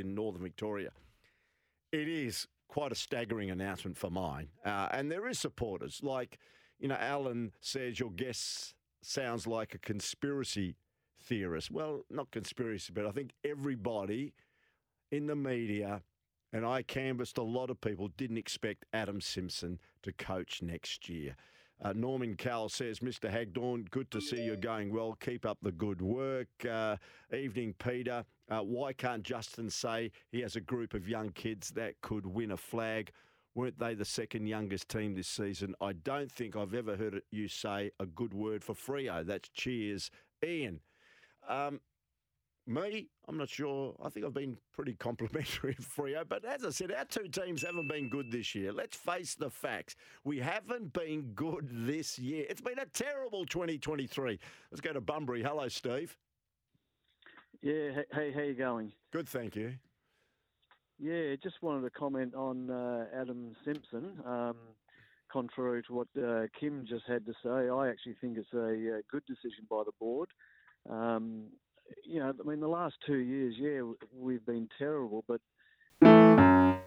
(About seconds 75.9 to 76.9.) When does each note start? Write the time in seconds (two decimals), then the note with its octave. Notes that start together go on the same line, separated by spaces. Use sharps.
76.02 E3 A3
76.38 F#2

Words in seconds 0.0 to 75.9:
in northern Victoria. It is quite a staggering announcement for mine. Uh, and there is supporters. Like, you know, Alan says your guests sounds like a conspiracy theorist. Well, not conspiracy, but I think everybody in the media, and I canvassed a lot of people, didn't expect Adam Simpson to coach next year. Uh, Norman Cowell says, Mr. Hagdorn, good to see you're going well. Keep up the good work. Uh, evening, Peter. Uh, why can't Justin say he has a group of young kids that could win a flag? Weren't they the second youngest team this season? I don't think I've ever heard you say a good word for Freo. That's cheers, Ian. Um, me, I'm not sure. I think I've been pretty complimentary of Freo, But as I said, our two teams haven't been good this year. Let's face the facts. We haven't been good this year. It's been a terrible 2023. Let's go to Bunbury. Hello, Steve. Yeah, hey, how you going? Good, thank you. Yeah, just wanted to comment on uh, Adam Simpson. Um, contrary to what uh, Kim just had to say, I actually think it's a, a uh, good decision by the board. Um, you know, I mean, the last two years, yeah, we've been terrible, but